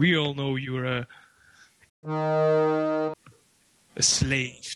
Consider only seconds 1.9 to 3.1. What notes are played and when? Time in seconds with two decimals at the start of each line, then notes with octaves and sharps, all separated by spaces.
2.06 D#3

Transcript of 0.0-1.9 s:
we all know you're a,